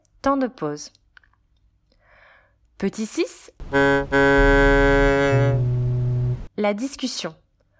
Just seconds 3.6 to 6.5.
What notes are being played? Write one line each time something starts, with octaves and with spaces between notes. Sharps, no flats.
C#3
C#3
D#1
B2